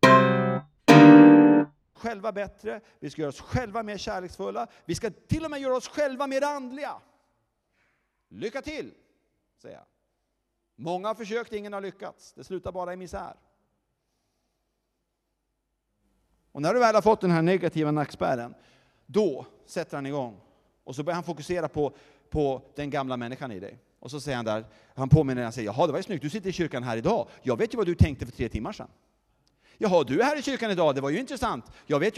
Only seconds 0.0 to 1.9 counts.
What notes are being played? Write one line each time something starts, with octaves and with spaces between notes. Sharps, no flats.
C3 F#3 G3 C5
D3 D#3 G3 A#3 B3 D4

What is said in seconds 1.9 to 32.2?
själva bättre, vi ska göra oss själva mer kärleksfulla, vi ska till och med göra oss själva mer andliga. Lycka till, säger jag. Många har försökt, ingen har lyckats. Det slutar bara i misär. Och när du väl har fått den här negativa nackspärren, då sätter han igång. Och så börjar han fokusera på, på den gamla människan i dig. Och så säger han där, han påminner och säger, jaha det var ju snyggt, du sitter i kyrkan här idag. Jag vet ju vad du tänkte för tre timmar sedan. Jaha, du är här i kyrkan idag, det var ju intressant. Jag vet